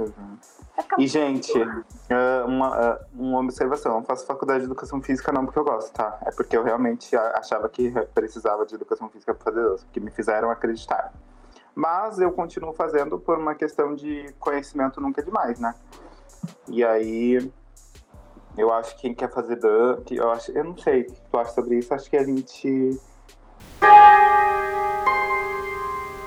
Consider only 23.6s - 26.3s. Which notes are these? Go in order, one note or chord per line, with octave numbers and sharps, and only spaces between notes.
G4 G#4 D#5 G#5
C6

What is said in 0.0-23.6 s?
Vai ficar e, gente, uh, uma, uh, uma observação: eu não faço faculdade de educação física não porque eu gosto, tá? É porque eu realmente achava que precisava de educação física para fazer isso, porque me fizeram acreditar. Mas eu continuo fazendo por uma questão de conhecimento nunca é demais, né? E aí eu acho que quem quer fazer dan, eu acho, eu não sei o que tu acha sobre isso, acho que a gente